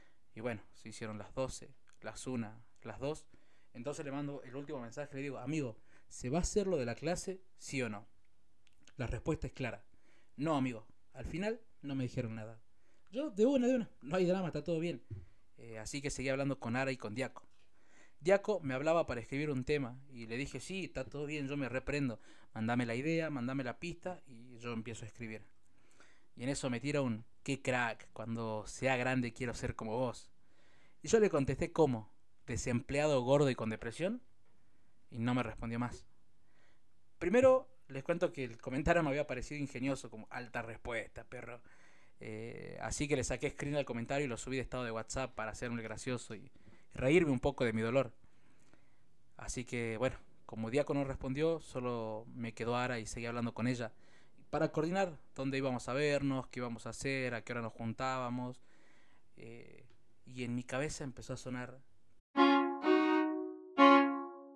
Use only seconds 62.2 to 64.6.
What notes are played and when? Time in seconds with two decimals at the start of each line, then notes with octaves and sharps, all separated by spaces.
62.36 C#4 F4
62.84 D#4 F#4
63.79 C#4 F4